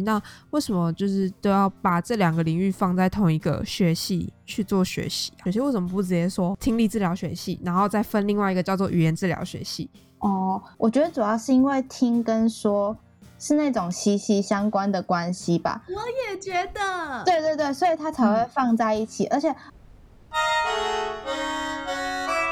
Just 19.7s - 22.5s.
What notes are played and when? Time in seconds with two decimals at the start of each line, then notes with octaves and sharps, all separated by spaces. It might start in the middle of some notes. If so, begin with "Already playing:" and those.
20.34 D#5 F5 A#5
20.65 A3 F#4 G#4
21.24 C#4 D#4
21.86 C#4 F#4
22.27 E4 E5 D6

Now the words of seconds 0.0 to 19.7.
那为什么就是都要把这两个领域放在同一个学系去做学习、啊？有些为什么不直接说听力治疗学系，然后再分另外一个叫做语言治疗学系？哦，我觉得主要是因为听跟说是那种息息相关的关系吧。我也觉得，对对对，所以它才会放在一起，而且